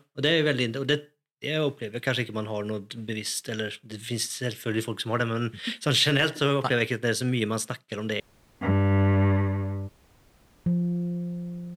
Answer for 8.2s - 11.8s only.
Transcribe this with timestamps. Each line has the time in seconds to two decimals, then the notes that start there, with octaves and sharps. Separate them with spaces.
8.61 G2
10.66 F3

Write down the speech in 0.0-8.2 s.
Og det er jo veldig, og det jeg opplever kanskje ikke man har noe bevisst eller Det fins selvfølgelig folk som har det, men sånn generelt så opplever jeg ikke at det er så mye man snakker om det,